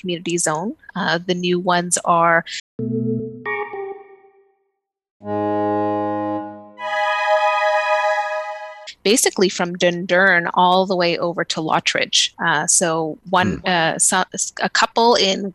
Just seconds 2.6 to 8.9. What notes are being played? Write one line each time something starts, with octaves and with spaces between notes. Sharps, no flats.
B2 A3
G#4 A#5 C#6 D6
G4
G#2 G#3
D#5 G#5 B5